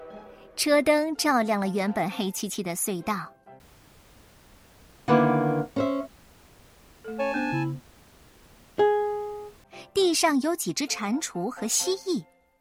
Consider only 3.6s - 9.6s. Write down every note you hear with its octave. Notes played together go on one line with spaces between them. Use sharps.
D3 D#3 A#3 B3 E4 B4
C#4 C5 E5
A3 A4
C#4 C#5 G#5 A5
B3 D4 C5
C#3 E4
G#4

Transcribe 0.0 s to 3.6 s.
车灯照亮了原本黑漆漆的隧道，